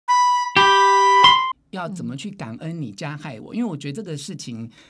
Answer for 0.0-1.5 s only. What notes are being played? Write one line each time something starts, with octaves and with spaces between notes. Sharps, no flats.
B5
G4 B5
C6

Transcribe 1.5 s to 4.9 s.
要怎么去感恩你加害我，因为我觉得这个事情